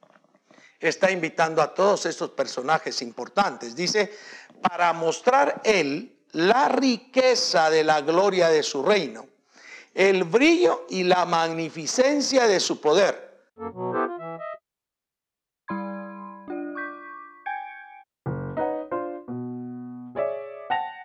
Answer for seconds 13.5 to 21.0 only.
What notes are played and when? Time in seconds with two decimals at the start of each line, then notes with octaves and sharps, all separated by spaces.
13.59 F#2 A#3 A4
13.73 B2 F#3
13.92 B3 E4 G4 A4 B4 C5
14.06 F4
14.19 E3 E5
14.39 D#5 E5
15.68 G3 E4 D5 B5 C6 G#6
16.48 D4 F4 D5
16.75 C#6 D6 G6 B6
17.46 G5 G#5 G6 G#6 C#7 D7
18.26 F#1
18.57 D#4 B4 C#5 F#5
18.91 D4 F4 C5
19.28 B2
20.15 G#4 C#5 D5 E5
20.70 F#5 G5 A5 A#6 F7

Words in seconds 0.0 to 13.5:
está invitando a todos estos personajes importantes. Dice, para mostrar él la riqueza de la gloria de su reino el brillo y la magnificencia de su poder